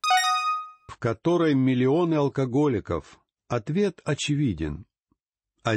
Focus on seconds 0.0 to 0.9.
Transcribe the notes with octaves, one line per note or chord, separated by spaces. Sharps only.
D#6
F#5
A#6
D#6